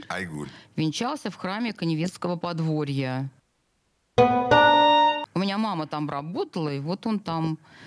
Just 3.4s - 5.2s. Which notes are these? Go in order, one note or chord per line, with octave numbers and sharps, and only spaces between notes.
B3
D4 A#5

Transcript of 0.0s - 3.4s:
Айгуль. Венчался в храме Коневецкого подворья.